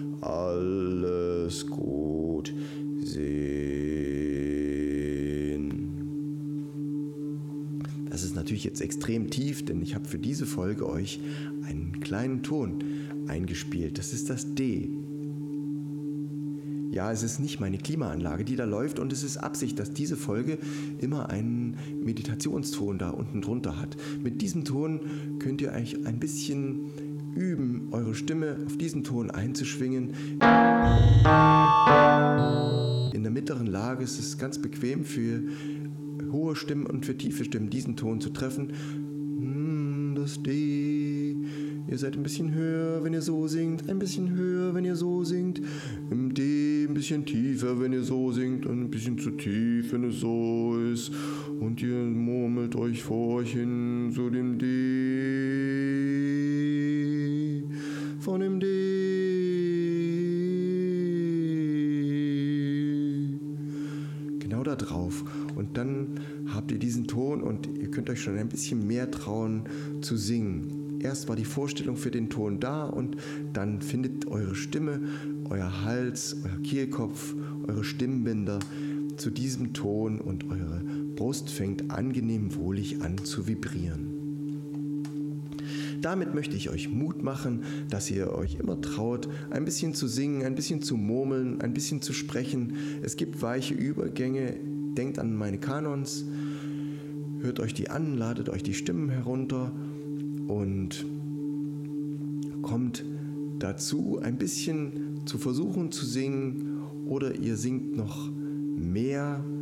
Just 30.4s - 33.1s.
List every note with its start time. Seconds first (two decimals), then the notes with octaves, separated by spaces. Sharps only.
30.41 E3 A#3 C#4
30.82 A#1 G2 A#2
31.25 D#3 A5 C#6 D6
31.87 D3 B3
32.38 B2